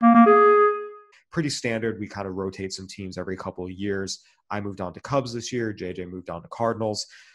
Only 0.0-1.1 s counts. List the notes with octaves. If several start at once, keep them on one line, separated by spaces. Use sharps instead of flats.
A#3
A#3
G#4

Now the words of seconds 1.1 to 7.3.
pretty standard. We kind of rotate some teams every couple of years. I moved on to Cubs this year. JJ moved on to Cardinals.